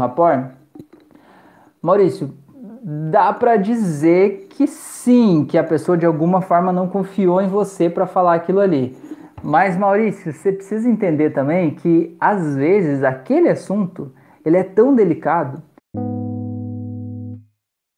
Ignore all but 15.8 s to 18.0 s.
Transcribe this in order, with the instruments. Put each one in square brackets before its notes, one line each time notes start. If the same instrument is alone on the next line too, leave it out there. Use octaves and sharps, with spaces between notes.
[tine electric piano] G#2 B3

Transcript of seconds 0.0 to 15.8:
rapport? Maurício, dá para dizer que sim, que a pessoa de alguma forma não confiou em você para falar aquilo ali. Mas Maurício, você precisa entender também que às vezes aquele assunto ele é tão delicado